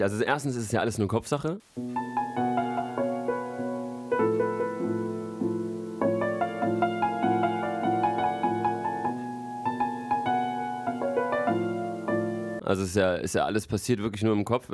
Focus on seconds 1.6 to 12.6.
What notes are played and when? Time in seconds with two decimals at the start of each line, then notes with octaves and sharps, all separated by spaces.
1.76 B2
1.96 A5
2.17 G#5
2.36 B2 F#5
2.57 F5
2.77 F5
2.98 B2 C#5
3.28 B4
3.58 B2
4.12 B4
4.19 A2 F3 A4
4.40 B4
4.60 B4
4.80 A2 F3
5.41 A2 F3
6.01 A2 F3 C#5
6.21 D5
6.41 F5
6.62 A2 F3 F5
6.82 F5
7.02 G#5
7.23 A2 F3 F#5
7.43 F5
7.63 D5
7.83 A2 F3 F#5
8.03 G#5
8.18 F#5
8.24 G#5
8.43 A2 F3 G#5
8.64 G#5
8.84 A5
9.04 B2 G#5
9.65 B2 A5
9.80 G#5
10.11 G#5
10.26 B2 F#5
10.87 B2 F5
11.01 C#5
11.17 B4
11.32 D5
11.47 A2 F3 F5
12.08 A2 F3 D5